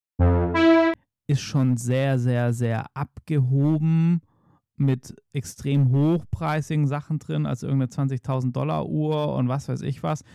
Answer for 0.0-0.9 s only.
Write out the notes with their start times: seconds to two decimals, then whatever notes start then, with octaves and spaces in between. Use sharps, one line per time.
0.19 F2
0.54 E4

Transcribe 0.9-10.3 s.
ist schon sehr, sehr, sehr abgehoben mit extrem hochpreisigen Sachen drin, als irgendeine 20.000 Dollar Uhr und was weiß ich was.